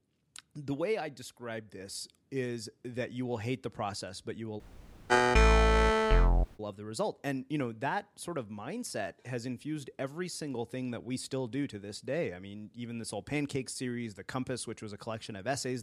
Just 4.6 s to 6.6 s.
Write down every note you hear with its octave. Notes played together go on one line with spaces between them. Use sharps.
B2
A1 A3
F1